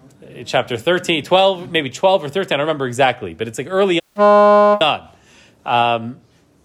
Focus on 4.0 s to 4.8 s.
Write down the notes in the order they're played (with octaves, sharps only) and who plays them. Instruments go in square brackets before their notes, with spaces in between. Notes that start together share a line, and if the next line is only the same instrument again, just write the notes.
[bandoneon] G#3